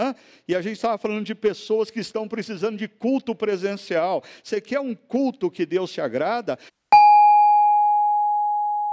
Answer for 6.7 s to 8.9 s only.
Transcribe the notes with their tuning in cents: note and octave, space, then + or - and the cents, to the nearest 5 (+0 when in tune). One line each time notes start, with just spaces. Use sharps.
G#5 +5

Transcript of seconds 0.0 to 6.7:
E a gente estava falando de pessoas que estão precisando de culto presencial. Você quer um culto que Deus se agrada?